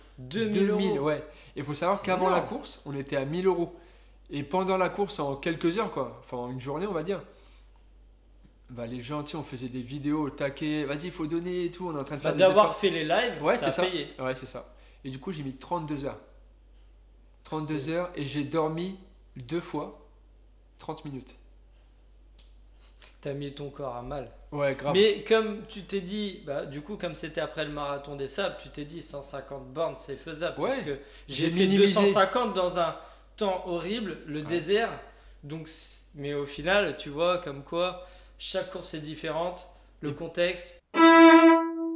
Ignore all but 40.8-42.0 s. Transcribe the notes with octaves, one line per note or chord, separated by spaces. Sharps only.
E4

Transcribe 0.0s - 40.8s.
2000 euros. ouais. Il faut savoir qu'avant la course, on était à 1000 euros. Et pendant la course, en quelques heures, quoi, enfin en une journée, on va dire, bah, les gens, on faisait des vidéos au taquet, vas-y, il faut donner et tout, on est en train de Bah, faire des D'avoir fait les lives, Ouais, ça c'est a ça. payé. Ouais, c'est ça. Et du coup, j'ai mis 32 heures. 32 heures et j'ai dormi deux fois 30 minutes. T'as mis ton corps à mal. Ouais, grave. Mais comme tu t'es dit, bah, du coup, comme c'était après le marathon des sables, tu t'es dit 150 bornes, c'est faisable. Ouais. Parce que J'ai fait minimisé. 250 dans un temps horrible, le désert. Donc, mais au final, tu vois, comme quoi, chaque course est différente, le Et- contexte.